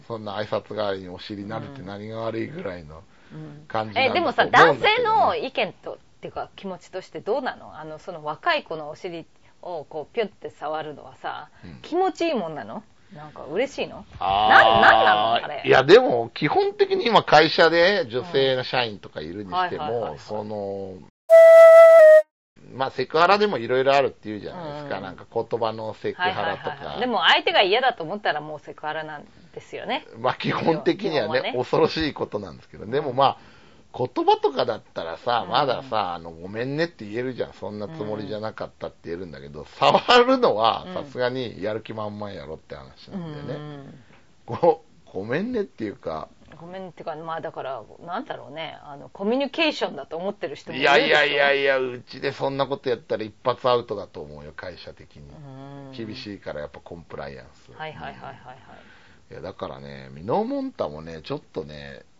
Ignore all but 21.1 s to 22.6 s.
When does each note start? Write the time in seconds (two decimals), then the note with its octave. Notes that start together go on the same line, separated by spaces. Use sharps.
21.30 E5
21.99 D#5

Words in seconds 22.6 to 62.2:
まあ、セクハラでもいろいろあるっていうじゃないですか。うんなんか言葉のセクはいハラとはいはいはいか。でも相手が嫌だと思ったらもうセクハラなんですよね。まあ、基本的にはねはね。恐ろしいことなんですけど、でもまあ、言葉とかだったらさ、うん。まださ、あの、ごめんねって言えるじゃん。そんなつもりじゃなかったって言えるんだけど、触るのはうんさすがにやる気満々やろって話うなんだよね。んご、ごめんねっていうか、ごめんっていうかまあだからなんだろうね。あのコミュニケーションだと思ってる人もいいやいやいやいや、うちでそんなことやったら一発アウトだと思うよ、会社的に。うん。厳しいからやっぱコンプライアンス。はいはいはいはいはい。いや、だからね、ミノモンタもね、ちょっとね、